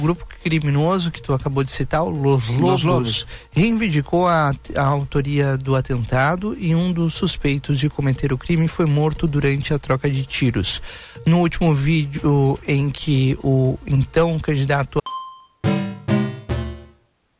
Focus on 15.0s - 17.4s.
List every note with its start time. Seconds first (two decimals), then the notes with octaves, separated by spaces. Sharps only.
15.06 C6
15.64 A2 D3 G3
16.08 A2 C3 G#3
16.49 D2 A#2